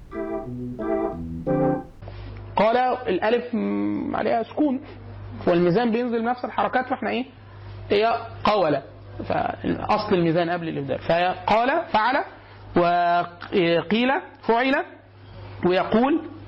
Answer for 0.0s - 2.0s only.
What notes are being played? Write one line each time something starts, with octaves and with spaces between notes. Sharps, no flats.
A3 E4 G4
B2
A3 E4 G4
E2
D3 F3 C4 G4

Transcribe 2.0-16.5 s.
قال الألف عليها سكون. والميزان بينزل نفس الحركات فإحنا إيه؟ هي قول. فاصل الميزان قبل الإبدال. فهي قال فعل وقيل فعل ويقول